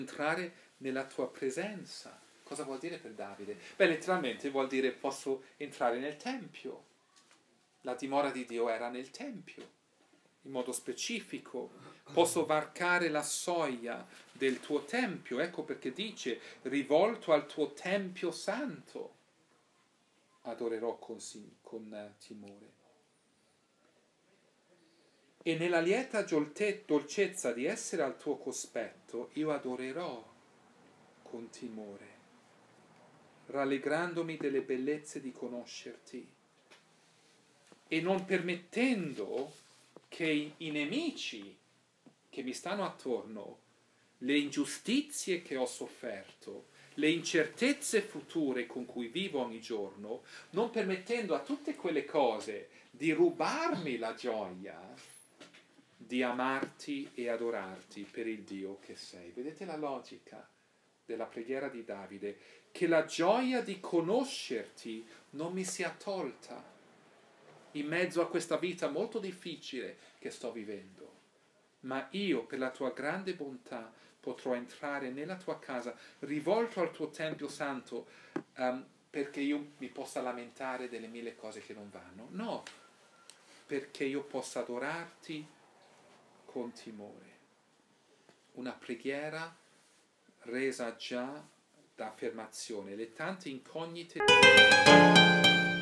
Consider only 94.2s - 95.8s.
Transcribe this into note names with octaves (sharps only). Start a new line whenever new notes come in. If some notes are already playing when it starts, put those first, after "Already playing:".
Already playing: G#4
B4
C5
G5
G#5
D3 F3 G#3 G#5
G5
G5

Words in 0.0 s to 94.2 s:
entrare nella tua presenza. Cosa vuol dire per Davide? Beh, letteralmente vuol dire posso entrare nel Tempio. La dimora di Dio era nel Tempio in modo specifico, posso varcare la soglia del tuo tempio, ecco perché dice rivolto al tuo tempio santo, adorerò con, con uh, timore. E nella lieta dolcezza di essere al tuo cospetto, io adorerò con timore, rallegrandomi delle bellezze di conoscerti e non permettendo che i nemici che mi stanno attorno, le ingiustizie che ho sofferto, le incertezze future con cui vivo ogni giorno, non permettendo a tutte quelle cose di rubarmi la gioia di amarti e adorarti per il Dio che sei. Vedete la logica della preghiera di Davide? Che la gioia di conoscerti non mi sia tolta in mezzo a questa vita molto difficile che sto vivendo. Ma io, per la tua grande bontà, potrò entrare nella tua casa, rivolto al tuo Tempio Santo, um, perché io mi possa lamentare delle mille cose che non vanno. No, perché io possa adorarti con timore. Una preghiera resa già da affermazione. Le tante incognite